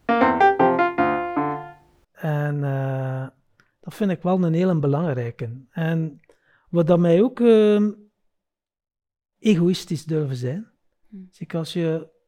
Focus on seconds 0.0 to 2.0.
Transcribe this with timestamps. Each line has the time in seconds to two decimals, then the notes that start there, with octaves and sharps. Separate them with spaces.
0.09 A#3
0.21 E2 C4
0.40 G4
0.59 C3 F3 G4
0.79 F4
0.98 D2 F4
1.37 D3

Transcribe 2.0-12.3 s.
En eh, dat vind ik wel een hele belangrijke. En wat dat mij ook ehm, egoïstisch durven zijn. Zeker als je